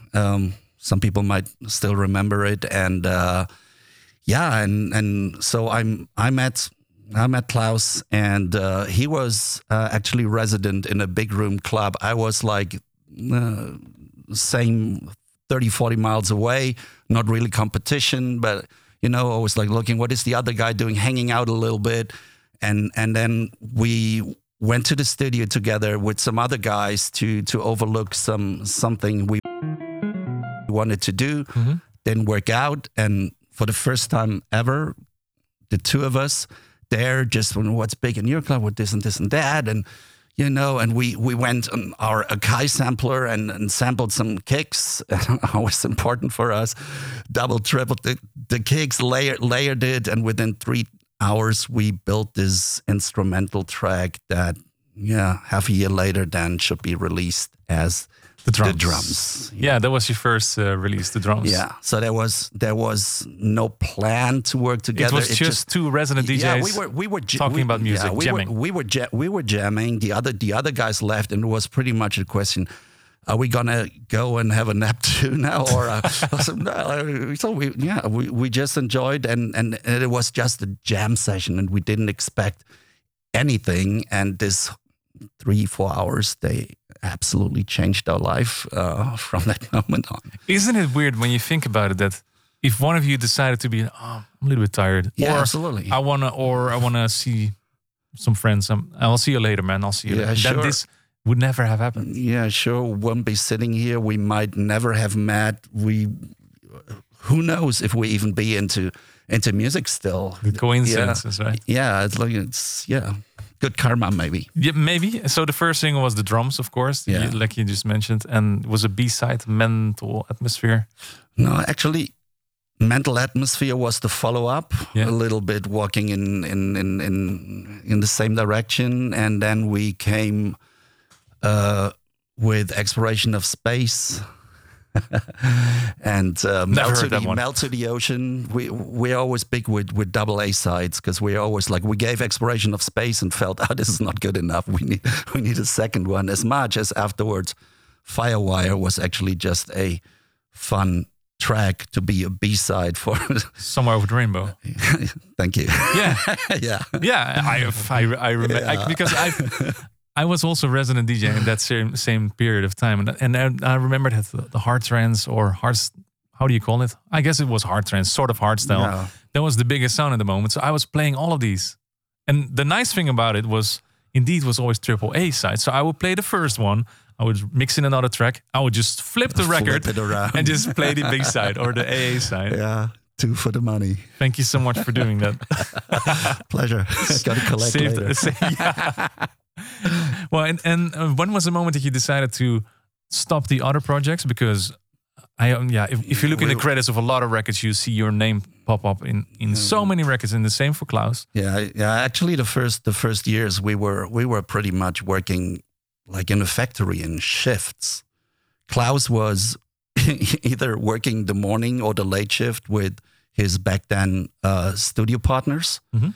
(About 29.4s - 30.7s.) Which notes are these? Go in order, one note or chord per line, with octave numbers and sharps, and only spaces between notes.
F4
D#3
E4
G#3
F#3
B2
F5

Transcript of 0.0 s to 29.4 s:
um some people might still remember it and uh yeah and and so i'm i met i met klaus and uh, he was uh, actually resident in a big room club. I was like uh, same 30 40 miles away not really competition but you know i was like looking what is the other guy doing hanging out a little bit. And and then we went to the studio together with some other guys to to overlook some something we